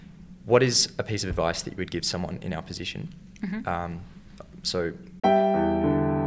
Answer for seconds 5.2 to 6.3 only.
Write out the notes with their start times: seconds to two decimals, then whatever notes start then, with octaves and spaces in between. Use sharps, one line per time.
5.24 G3 E5 G5
5.54 E2
5.84 D3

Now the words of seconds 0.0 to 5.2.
what is a piece of advice that you would give someone in our position? Mm-hmm. Um, so,